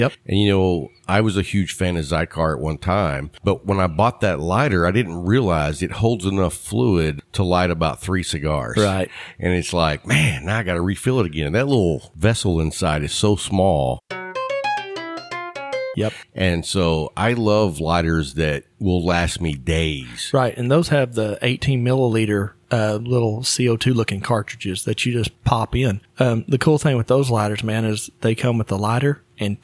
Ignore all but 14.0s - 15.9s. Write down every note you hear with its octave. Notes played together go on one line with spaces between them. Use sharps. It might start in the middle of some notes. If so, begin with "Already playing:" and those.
F#3
C5
C#5
G#5
G4
E4
F5
F4
C#4
C5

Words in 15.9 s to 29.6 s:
Yep. And so I love lighters that will last me days. Right, and those have the 18 milliliter uh, little CO2 looking cartridges that you just pop in. Um, the cool thing with those lighters, man, is they come with a lighter and